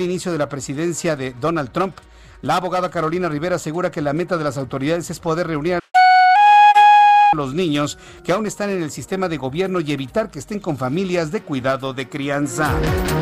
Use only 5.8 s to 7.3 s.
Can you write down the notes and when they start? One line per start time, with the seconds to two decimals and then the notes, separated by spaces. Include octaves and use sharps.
5.95 F#5
6.35 G#5
6.75 G#5